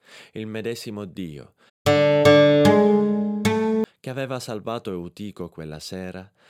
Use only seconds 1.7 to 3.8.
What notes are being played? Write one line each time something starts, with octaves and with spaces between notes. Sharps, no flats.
D3
D3
G#3
A3